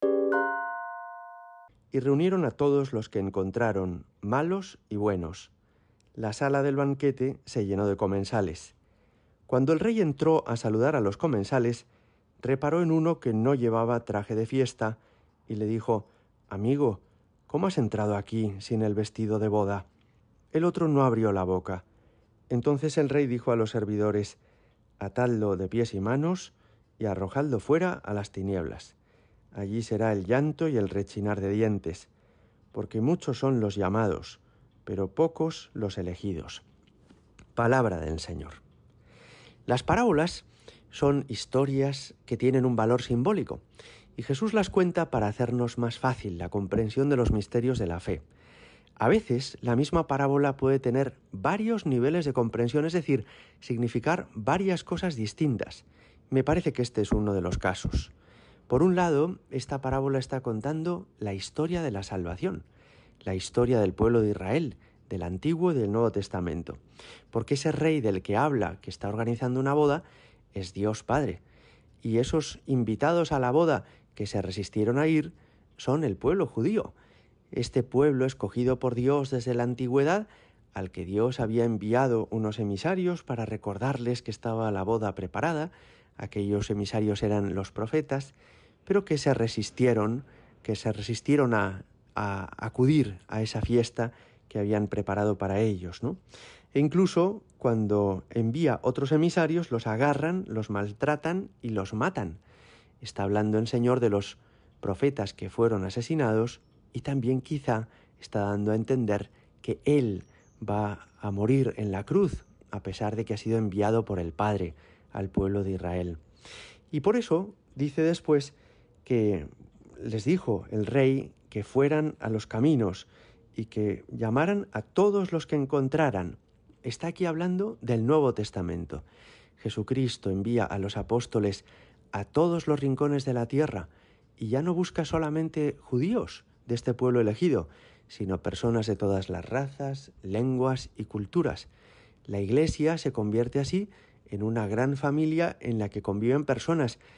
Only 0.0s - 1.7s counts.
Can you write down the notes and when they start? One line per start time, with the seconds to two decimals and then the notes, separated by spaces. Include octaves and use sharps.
0.02 C#4 G4 G#4 B4 D5
0.32 F5 A#5 C6 F#6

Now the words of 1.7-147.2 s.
y reunieron a todos los que encontraron, malos y buenos. La sala del banquete se llenó de comensales. Cuando el rey entró a saludar a los comensales, reparó en uno que no llevaba traje de fiesta y le dijo, Amigo, ¿cómo has entrado aquí sin el vestido de boda? El otro no abrió la boca. Entonces el rey dijo a los servidores, Atadlo de pies y manos y arrojadlo fuera a las tinieblas. Allí será el llanto y el rechinar de dientes, porque muchos son los llamados, pero pocos los elegidos. Palabra del Señor. Las parábolas son historias que tienen un valor simbólico, y Jesús las cuenta para hacernos más fácil la comprensión de los misterios de la fe. A veces la misma parábola puede tener varios niveles de comprensión, es decir, significar varias cosas distintas. Me parece que este es uno de los casos. Por un lado, esta parábola está contando la historia de la salvación, la historia del pueblo de Israel, del Antiguo y del Nuevo Testamento. Porque ese rey del que habla, que está organizando una boda, es Dios Padre. Y esos invitados a la boda que se resistieron a ir son el pueblo judío este pueblo escogido por Dios desde la antigüedad, al que Dios había enviado unos emisarios para recordarles que estaba la boda preparada, aquellos emisarios eran los profetas, pero que se resistieron, que se resistieron a, acudir a esa fiesta que habían preparado para ellos, ¿no? E incluso cuando envía otros emisarios, los agarran, los maltratan y los matan. Está hablando el Señor de los profetas que fueron asesinados y también quizá está dando a entender que Él va a morir en la cruz, a pesar de que ha sido enviado por el Padre al pueblo de Israel. Y por eso dice después que les dijo el rey que fueran a los caminos y que llamaran a todos los que encontraran. Está aquí hablando del Nuevo Testamento. Jesucristo envía a los apóstoles a todos los rincones de la tierra y ya no busca solamente judíos, de este pueblo elegido, sino personas de todas las razas, lenguas y culturas. La Iglesia se convierte así en una gran familia en la que conviven personas